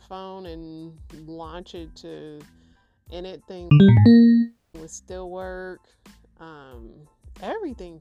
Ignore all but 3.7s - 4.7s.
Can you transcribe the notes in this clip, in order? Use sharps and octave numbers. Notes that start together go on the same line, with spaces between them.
D3
G3
A#2
G#2
A#3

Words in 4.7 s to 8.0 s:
would still work. Um, everything,